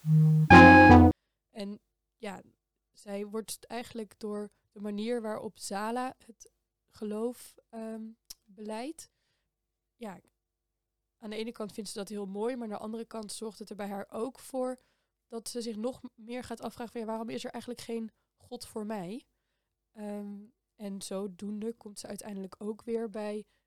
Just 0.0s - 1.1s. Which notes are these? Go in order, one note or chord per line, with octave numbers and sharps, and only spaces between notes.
D#3
F#2 F3 C4 D#4 G#5
F2 B3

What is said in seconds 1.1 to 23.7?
En ja, zij wordt eigenlijk door de manier waarop Sala het geloof um, beleidt. Ja, aan de ene kant vindt ze dat heel mooi, maar aan de andere kant zorgt het er bij haar ook voor dat ze zich nog meer gaat afvragen: van, waarom is er eigenlijk geen God voor mij? Um, en zodoende komt ze uiteindelijk ook weer bij